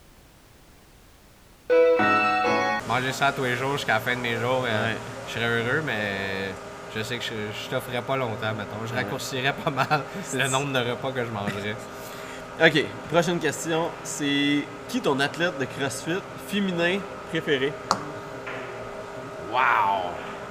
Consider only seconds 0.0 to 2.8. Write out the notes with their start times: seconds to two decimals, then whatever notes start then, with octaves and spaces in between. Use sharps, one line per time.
1.70 E4 B4
1.99 G#2 F#5 E6 F#6 A#6
2.44 A2 B4 G#5 C#6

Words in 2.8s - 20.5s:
Manger ça tous les jours jusqu'à la fin de mes jours, euh, Ouais. je serais heureux, mais je sais que je, je t'offrirais pas longtemps, mettons. Je raccourcirais pas mal le nombre de repas que je mangerais. Ok, prochaine question. C'est qui ton athlète de CrossFit féminin préféré? Wow!